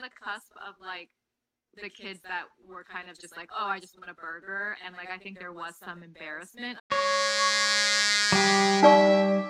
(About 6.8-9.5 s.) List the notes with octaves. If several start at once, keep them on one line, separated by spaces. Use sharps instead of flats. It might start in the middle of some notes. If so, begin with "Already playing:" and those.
G#3 C#5
G3 G4
D#4 D5 E5 C#6